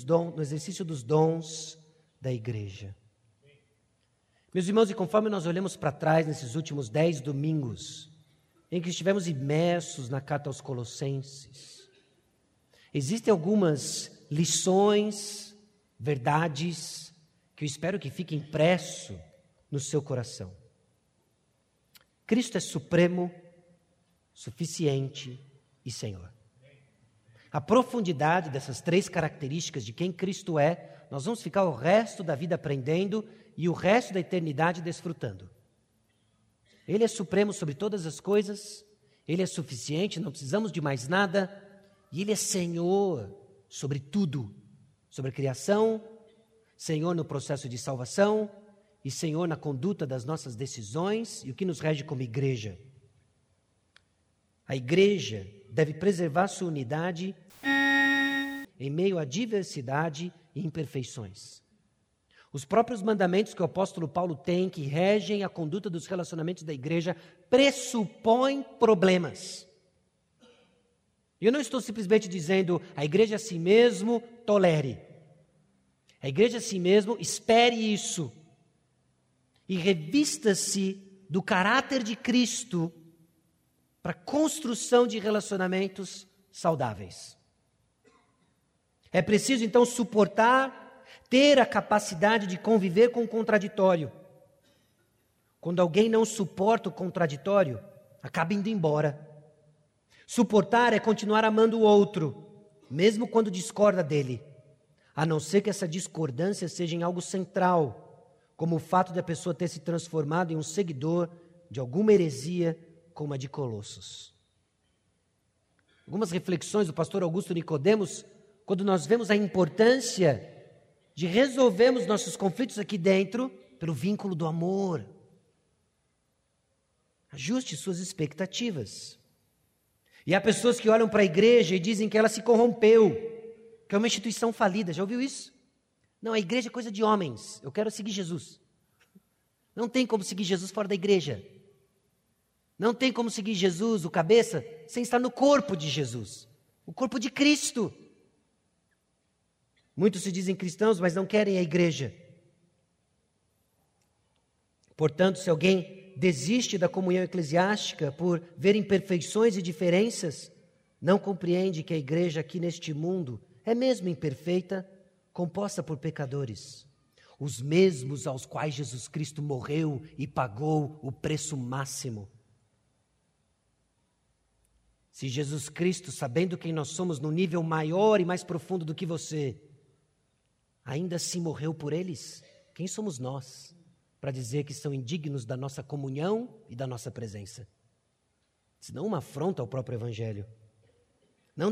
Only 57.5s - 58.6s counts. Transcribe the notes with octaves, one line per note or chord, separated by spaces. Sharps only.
C#4 A#6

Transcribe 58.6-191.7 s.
em meio à diversidade e imperfeições. Os próprios mandamentos que o apóstolo Paulo tem, que regem a conduta dos relacionamentos da igreja, pressupõem problemas. Eu não estou simplesmente dizendo a igreja a si mesmo tolere. A igreja a si mesmo espere isso. E revista-se do caráter de Cristo para construção de relacionamentos saudáveis. É preciso então suportar, ter a capacidade de conviver com o contraditório. Quando alguém não suporta o contraditório, acaba indo embora. Suportar é continuar amando o outro, mesmo quando discorda dele, a não ser que essa discordância seja em algo central, como o fato de a pessoa ter se transformado em um seguidor de alguma heresia, como a de Colossos. Algumas reflexões do pastor Augusto Nicodemos, quando nós vemos a importância de resolvermos nossos conflitos aqui dentro pelo vínculo do amor. Ajuste suas expectativas. E há pessoas que olham para a igreja e dizem que ela se corrompeu, que é uma instituição falida. Já ouviu isso? Não, a igreja é coisa de homens. Eu quero seguir Jesus. Não tem como seguir Jesus fora da igreja. Não tem como seguir Jesus, o cabeça, sem estar no corpo de Jesus o corpo de Cristo. Muitos se dizem cristãos, mas não querem a igreja. Portanto, se alguém desiste da comunhão eclesiástica por ver imperfeições e diferenças, não compreende que a igreja aqui neste mundo é mesmo imperfeita, composta por pecadores. os mesmos aos quais Jesus Cristo morreu e pagou o preço máximo. Se Jesus Cristo, sabendo quem nós somos no nível maior e mais profundo do que você, ainda assim morreu por eles, quem somos nós para dizer que são indignos da nossa comunhão e da nossa presença? Senão uma afronta ao próprio Evangelho. Não